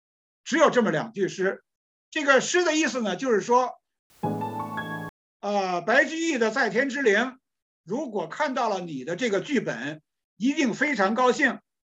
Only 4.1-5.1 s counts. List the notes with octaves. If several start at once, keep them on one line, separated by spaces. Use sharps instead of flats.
A2 E3 G#3 B3 D4 G#5
A5
C#6
G#6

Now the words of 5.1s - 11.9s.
呃，白居易的在天之灵，如果看到了你的这个剧本，一定非常高兴，